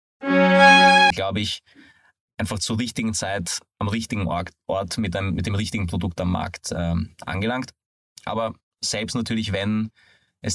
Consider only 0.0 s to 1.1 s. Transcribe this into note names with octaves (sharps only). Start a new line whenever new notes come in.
F#3 C#4
G#5